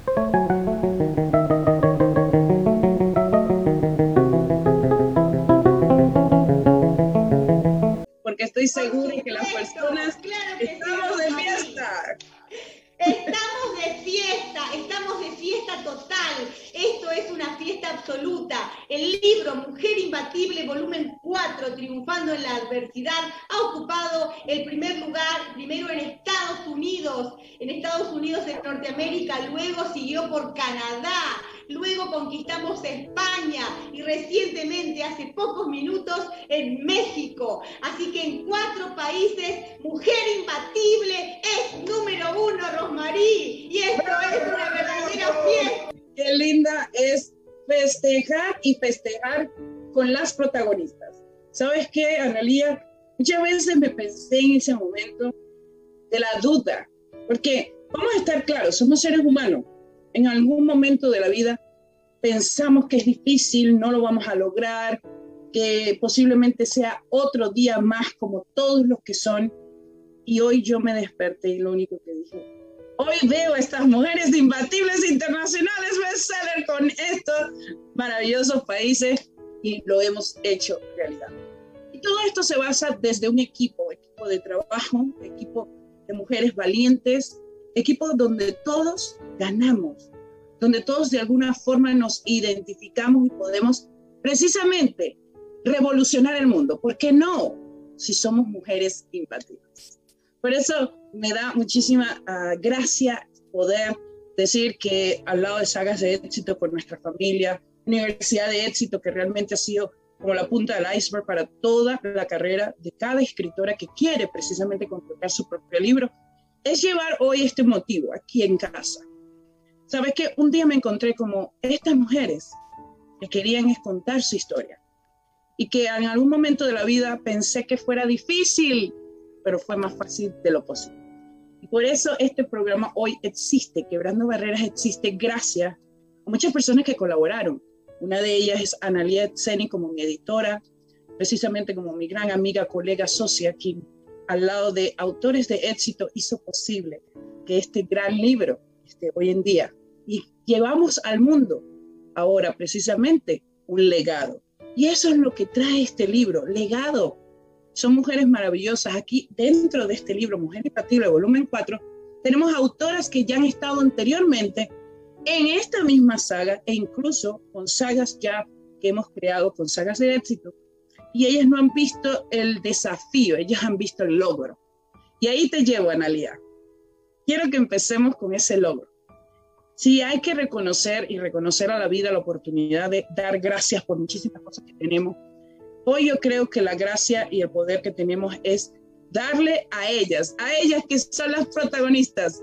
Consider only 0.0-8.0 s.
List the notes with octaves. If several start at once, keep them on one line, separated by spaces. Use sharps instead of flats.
C5
A3 C#5
F#3 G#5
F#3 F#5
A3
F#3
D#3
D#3
D#3 E5
D#3 D#5
D#3 D#5
D#3 C#5
D#3 C5
D#3 C#5
D#3
F#3
A3
F#3
F#3
F#3 E5
A3 D#5
F#3
D#3
D#3
D#3
C3 F#4
E3
E3
C3 G#4
C3
G#4
C3
E3 E4
C3
C3 E4
C3 F#4
E3
C4
C3
E3 C#4
E3 C#4
C#3
C#3 C#4
E3
E3
A3
C#3
E3
E3
A3